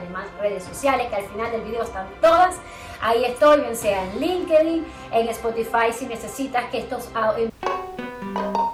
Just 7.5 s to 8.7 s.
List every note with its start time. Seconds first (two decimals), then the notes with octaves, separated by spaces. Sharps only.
7.63 F#4 G4 C#5
7.99 B3
8.22 G3
8.36 C5 D#5 B5
8.55 A#5